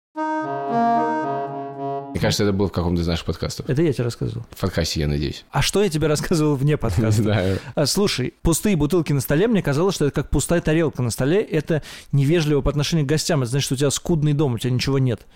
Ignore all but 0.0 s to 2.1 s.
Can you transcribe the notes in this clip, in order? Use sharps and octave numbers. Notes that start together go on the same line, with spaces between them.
D#4
C#3
A#3
D#4
C#3
C#3
C#3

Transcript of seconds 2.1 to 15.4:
Мне кажется, это было в каком-то из наших подкастов. Это я тебе рассказывал. В подкасте, я надеюсь. А что я тебе рассказывал вне подкаста? А, Слушай, пустые бутылки на столе, мне казалось, что это как пустая тарелка на столе. Это невежливо по отношению к гостям. Это значит, что у тебя скудный дом, у тебя ничего нет.